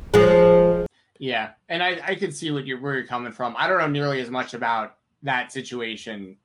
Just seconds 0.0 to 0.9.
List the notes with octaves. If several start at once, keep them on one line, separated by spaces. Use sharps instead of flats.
F3 G#3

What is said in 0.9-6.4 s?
yeah, and I, I can see what you're where you're coming from. I don't know nearly as much about that situation.